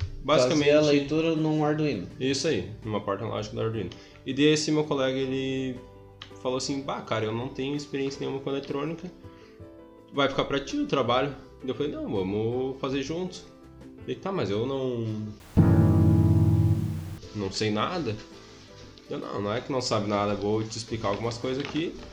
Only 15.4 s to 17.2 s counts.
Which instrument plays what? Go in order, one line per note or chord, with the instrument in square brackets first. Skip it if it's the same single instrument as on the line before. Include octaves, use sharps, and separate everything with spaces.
[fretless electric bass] F#2 A2 D#3 E3